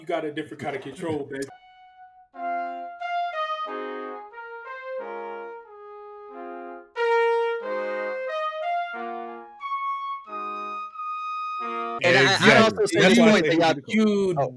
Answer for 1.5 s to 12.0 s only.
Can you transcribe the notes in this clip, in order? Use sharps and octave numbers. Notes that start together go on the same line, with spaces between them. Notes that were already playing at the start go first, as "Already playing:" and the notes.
Already playing: F#5
C4 F4 F5
F5
D#5
C4 D#4 F#4 G#4
A#4
C5
G#3 C#4 F4 A#4
G#4
C4 F4
A#4
G#3 D#4 F#4 C5
D#5
F5
A#3 F4 F#5
G#5
C#6
G#3 D#4 F#4 D#6
D#6
A#3 F4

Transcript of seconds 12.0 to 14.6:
And I, I also say That's the I that y'all You Oh.